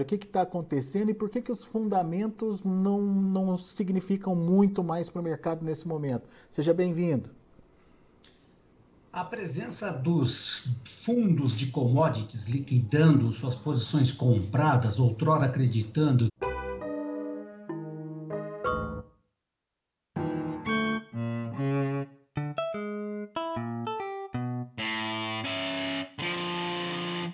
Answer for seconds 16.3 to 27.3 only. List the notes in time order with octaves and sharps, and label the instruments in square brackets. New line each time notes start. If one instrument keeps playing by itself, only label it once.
[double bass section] C2 [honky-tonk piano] G4 B4 B5
[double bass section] G#3 [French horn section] D4 B4 [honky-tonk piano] D#5
[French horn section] D#3 [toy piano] E4
[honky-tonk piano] G#3 D#5
[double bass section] A1 D2 G#2 [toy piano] B4 C#6 D#6
[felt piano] D#1 F2 A#2 [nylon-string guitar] D#3 E3
[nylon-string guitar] D3 [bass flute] A3 [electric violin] C#6 G6
[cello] A#2
C#3
[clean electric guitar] D3
E5
G#3
E4
A#2
A4
G4
B2
[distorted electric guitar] A2
C#4 E5
D3 F3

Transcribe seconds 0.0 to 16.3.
O que está acontecendo e por que, que os fundamentos não, não significam muito mais para o mercado nesse momento? Seja bem-vindo. A presença dos fundos de commodities liquidando suas posições compradas, outrora acreditando